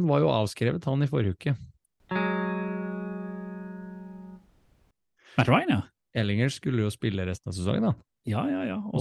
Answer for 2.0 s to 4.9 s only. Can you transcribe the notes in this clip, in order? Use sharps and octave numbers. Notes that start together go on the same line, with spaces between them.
F#3 G#3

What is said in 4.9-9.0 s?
Matt Ryan, ja. Ellinger skulle jo spille resten av sesongen, da. Ja, ja, ja. Og